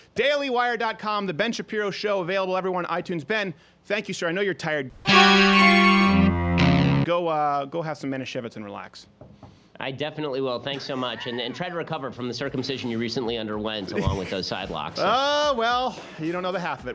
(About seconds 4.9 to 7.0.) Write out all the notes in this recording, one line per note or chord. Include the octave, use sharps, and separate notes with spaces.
G3 F#4 G4 G#6
F4 C#6
F2
C#2